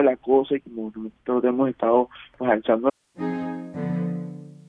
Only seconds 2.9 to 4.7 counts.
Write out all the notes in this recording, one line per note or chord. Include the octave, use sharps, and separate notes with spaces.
F3 C4 D#4 G#4
D3 F3 B3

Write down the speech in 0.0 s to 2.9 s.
la cosa y como nosotros hemos estado pues alzando